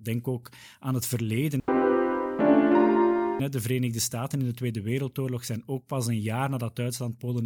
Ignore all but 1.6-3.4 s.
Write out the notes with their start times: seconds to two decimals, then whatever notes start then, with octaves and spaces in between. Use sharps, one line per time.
1.68 C4 D#4 F4 G4 B4
2.39 A3 C#4 D4 F4 D5
2.72 F4 G4 A#5